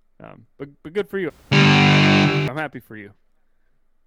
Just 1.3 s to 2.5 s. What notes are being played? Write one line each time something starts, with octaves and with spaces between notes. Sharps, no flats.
D3 G3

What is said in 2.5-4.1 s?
I'm happy for you.